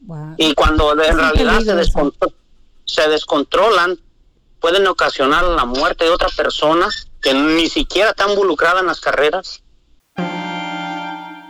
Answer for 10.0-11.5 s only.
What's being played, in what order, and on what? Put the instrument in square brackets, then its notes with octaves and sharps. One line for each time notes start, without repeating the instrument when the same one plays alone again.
[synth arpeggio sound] F3 [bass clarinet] D4 [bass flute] D#4 [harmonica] F5 G5